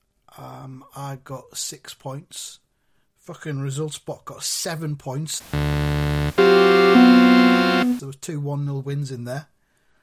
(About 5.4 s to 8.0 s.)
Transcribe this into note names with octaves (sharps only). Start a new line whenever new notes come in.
D2
F#3 C4 F4 G4
B3